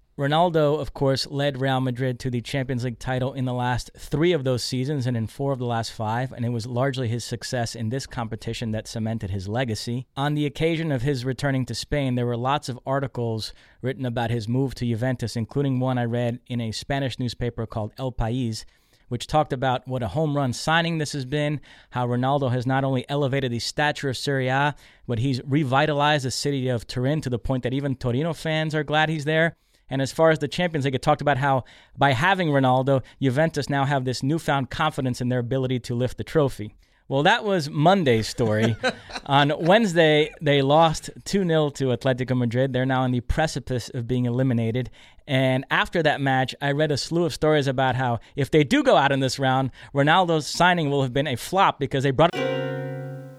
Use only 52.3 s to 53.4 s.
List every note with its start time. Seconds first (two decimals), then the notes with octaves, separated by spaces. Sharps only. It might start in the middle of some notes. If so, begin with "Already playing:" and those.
52.33 C#3 C4 F#4 A#4 B4